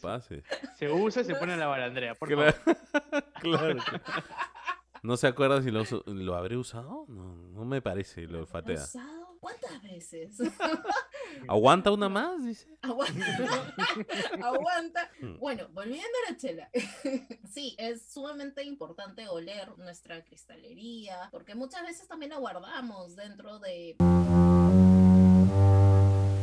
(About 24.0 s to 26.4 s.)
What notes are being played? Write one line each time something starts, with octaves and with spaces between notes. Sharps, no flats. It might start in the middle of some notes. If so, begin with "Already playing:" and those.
Already playing: F2
F2
F#2
G2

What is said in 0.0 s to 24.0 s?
pases. Se usa y se pone a lavar, Andrea. Por Claro. favor. claro. ¿No se acuerda si lo, lo habré usado? No, no me parece, lo olfatea. ¿Usado? ¿Cuántas veces? ¿Aguanta una más? Dice. Aguanta. Aguanta. Mm. Bueno, volviendo a la chela. sí, es sumamente importante oler nuestra cristalería, porque muchas veces también la guardamos dentro de,